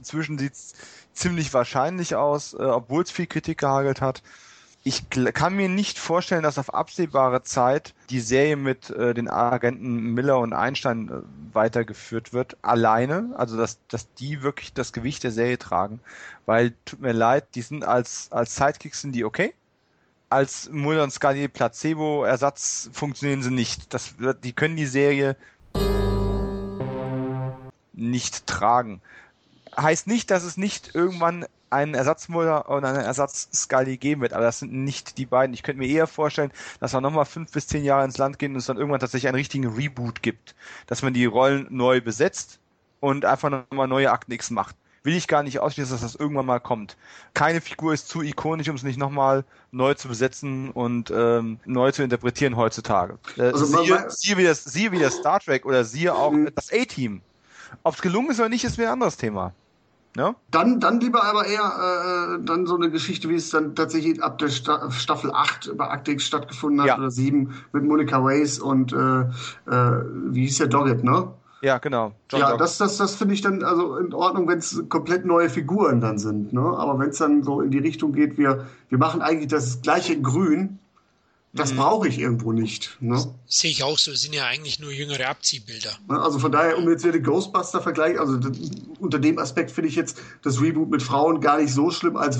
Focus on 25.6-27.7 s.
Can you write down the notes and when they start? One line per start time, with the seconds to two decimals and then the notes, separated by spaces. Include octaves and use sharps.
25.75 G#1 G3 G#4
26.80 C3